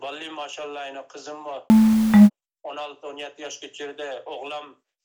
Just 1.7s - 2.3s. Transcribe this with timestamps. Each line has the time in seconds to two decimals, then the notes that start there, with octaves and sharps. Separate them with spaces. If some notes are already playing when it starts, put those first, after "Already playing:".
Already playing: A3
2.14 G#3